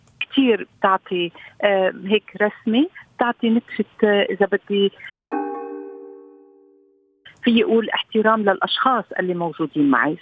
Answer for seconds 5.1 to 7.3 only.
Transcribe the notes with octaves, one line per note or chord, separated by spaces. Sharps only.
C#4 D4 G4 A#4 A5
G4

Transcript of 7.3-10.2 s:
في أقول احترام للأشخاص اللي موجودين معي.